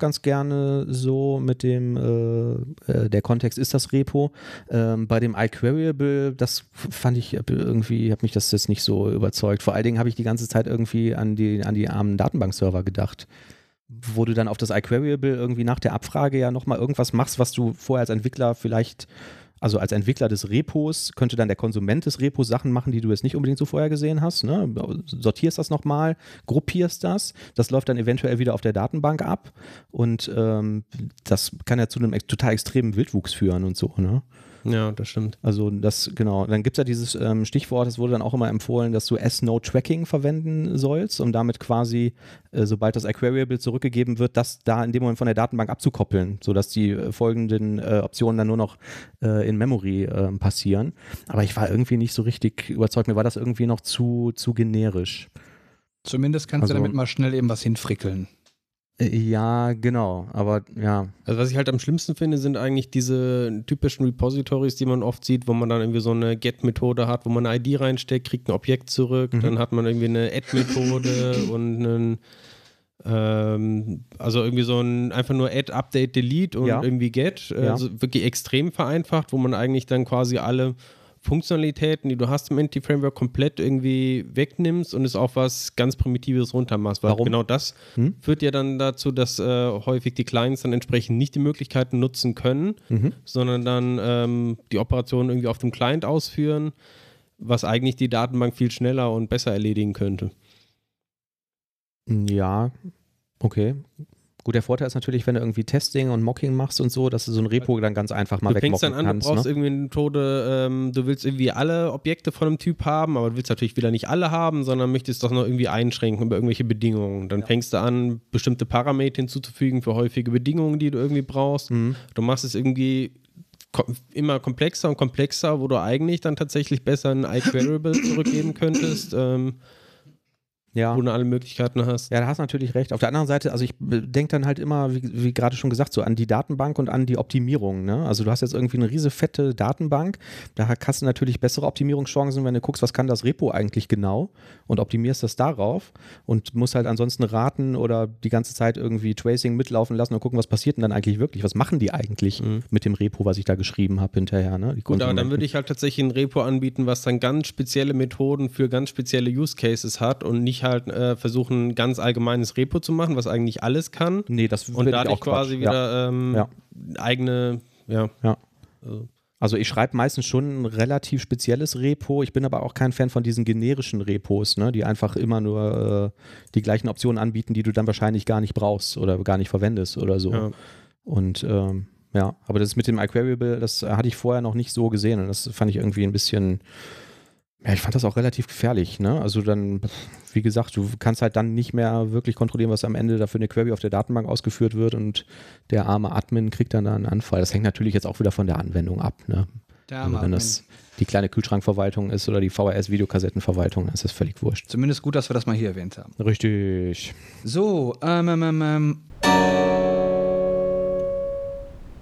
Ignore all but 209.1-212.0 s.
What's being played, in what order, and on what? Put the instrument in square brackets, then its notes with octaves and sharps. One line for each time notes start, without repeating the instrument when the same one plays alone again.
[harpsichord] F#2 D3 A5 [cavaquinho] A#4 D5 A#5 [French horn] C#5